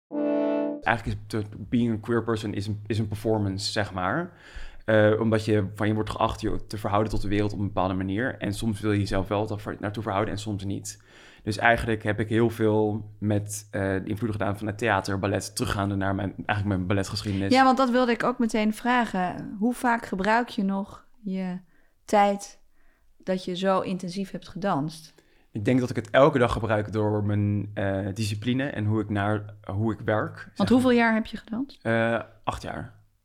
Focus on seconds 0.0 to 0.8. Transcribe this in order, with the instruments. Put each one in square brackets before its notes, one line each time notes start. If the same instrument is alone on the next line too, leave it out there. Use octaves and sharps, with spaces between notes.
[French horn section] E3 A3 D4